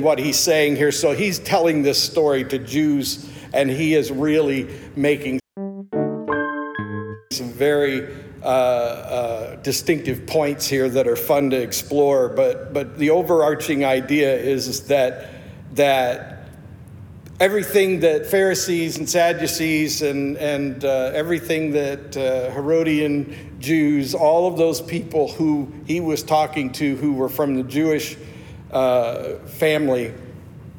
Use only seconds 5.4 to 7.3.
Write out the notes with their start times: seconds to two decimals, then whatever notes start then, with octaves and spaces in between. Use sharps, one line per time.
5.57 G3
5.93 D3 A3 D#4 F#4
6.28 D4 A4 C6 G6
6.75 G#2 G#6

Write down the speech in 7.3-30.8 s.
some very uh, uh, distinctive points here that are fun to explore. But, but the overarching idea is, that, that everything that Pharisees and Sadducees and, and uh, everything that uh, Herodian Jews, all of those people who he was talking to who were from the Jewish uh, family,